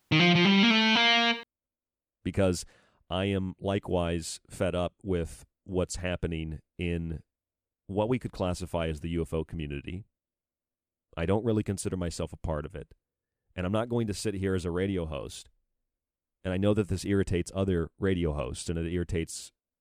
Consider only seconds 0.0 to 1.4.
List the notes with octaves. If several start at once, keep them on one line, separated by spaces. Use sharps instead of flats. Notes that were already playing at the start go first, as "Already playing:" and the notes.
D#3
F3
F3
G3
A#3
A3
A#3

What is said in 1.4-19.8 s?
Because I am likewise fed up with what's happening in what we could classify as the UFO community. I don't really consider myself a part of it. And I'm not going to sit here as a radio host and I know that this irritates other radio hosts and it irritates